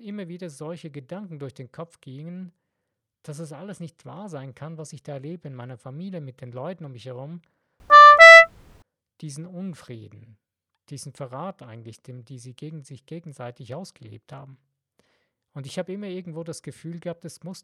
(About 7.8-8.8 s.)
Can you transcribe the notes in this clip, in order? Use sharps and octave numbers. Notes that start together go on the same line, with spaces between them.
D5
E5